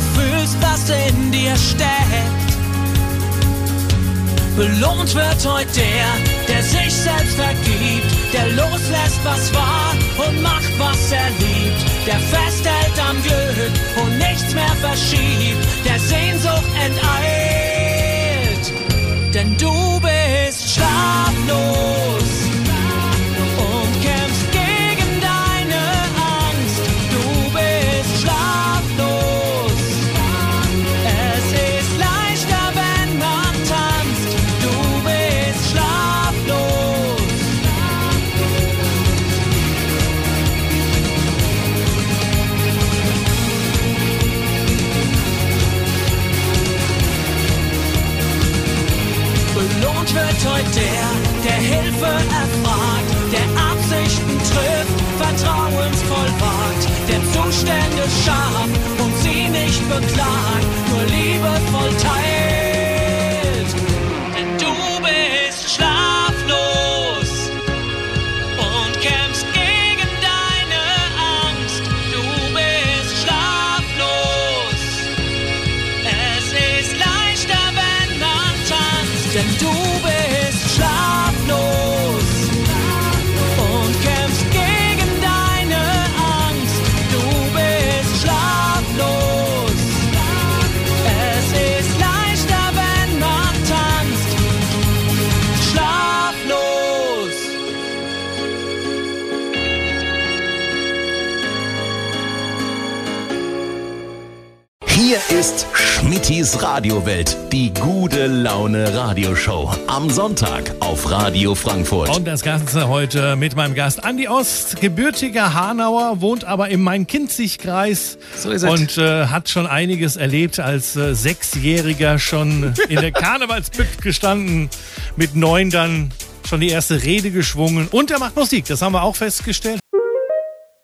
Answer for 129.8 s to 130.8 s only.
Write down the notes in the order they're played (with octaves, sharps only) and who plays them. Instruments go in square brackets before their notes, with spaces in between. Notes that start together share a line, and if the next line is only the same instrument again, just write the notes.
[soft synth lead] G4
A#4
C5
D#5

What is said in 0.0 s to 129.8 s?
fühlst, was in dir steckt. Belohnt wird heute der, der sich selbst vergibt, der loslässt, was war und macht, was er liebt, der festhält am Glück und nichts mehr verschiebt, der Sehnsucht enteilt. Denn du bist schlaflos der, der Hilfe erfragt, Radiowelt, die gute Laune Radioshow. Am Sonntag auf Radio Frankfurt. Und das Ganze heute mit meinem Gast Andi Ost, gebürtiger Hanauer, wohnt aber im Main-Kinzig-Kreis So ist es. und äh, hat schon einiges erlebt als äh, Sechsjähriger schon in der Karnevalsbütt gestanden, mit neun dann schon die erste Rede geschwungen und er macht Musik, das haben wir auch festgestellt,